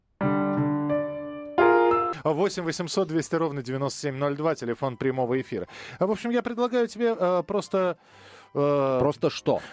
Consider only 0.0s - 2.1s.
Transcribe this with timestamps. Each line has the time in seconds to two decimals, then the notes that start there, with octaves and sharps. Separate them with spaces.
0.21 D3 G3
0.57 D3
0.90 D5
1.58 F4 G#4 A#4
1.91 E6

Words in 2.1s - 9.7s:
8 800 200 ровно 9702, телефон прямого эфира. А, в общем, я предлагаю тебе э, просто... Э, просто что?